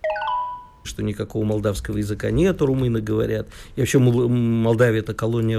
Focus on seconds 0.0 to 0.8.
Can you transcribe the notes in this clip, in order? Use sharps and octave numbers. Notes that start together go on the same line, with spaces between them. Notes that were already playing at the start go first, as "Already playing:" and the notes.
D#5
G#5
F#6
A5
B5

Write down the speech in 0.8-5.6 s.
что никакого молдавского языка нет, румыны говорят. И вообще Молдавия– это колония